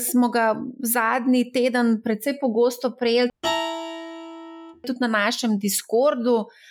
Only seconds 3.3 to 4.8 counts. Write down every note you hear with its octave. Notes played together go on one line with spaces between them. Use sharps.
E4 A5 A#5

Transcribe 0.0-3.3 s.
smo ga zadnji teden precej pogosto prejeli